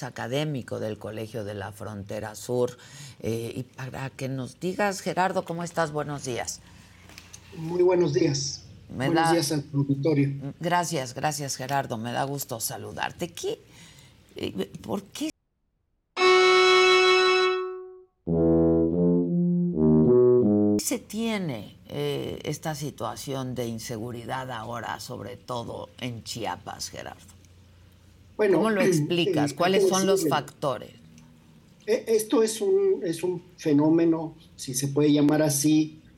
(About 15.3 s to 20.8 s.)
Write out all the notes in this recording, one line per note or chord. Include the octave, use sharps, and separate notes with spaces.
F#4 E6
E2
F2
F3
D#2
B2
G#2